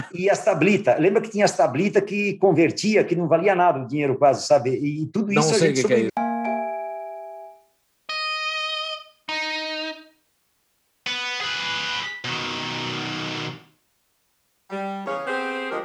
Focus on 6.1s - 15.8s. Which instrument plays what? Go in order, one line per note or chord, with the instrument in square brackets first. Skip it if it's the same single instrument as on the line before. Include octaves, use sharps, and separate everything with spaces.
[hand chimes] A#3 F5 G#5
G4 E5 G#5 D7
[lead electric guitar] D#5
D#4
[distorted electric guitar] B3
G#4 B4
B2 D#3
[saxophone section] G3
E2 C#3 C#4 G#4 C#5 F5
B3 C4 G4 G#4 C5
D2 F3 G#3 G4 A#4 D#5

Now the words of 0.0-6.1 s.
E as tablitas. Lembra que tinha as tablitas que convertia, que não valia nada o dinheiro quase, sabe? E tudo isso não a gente que sobreviveu.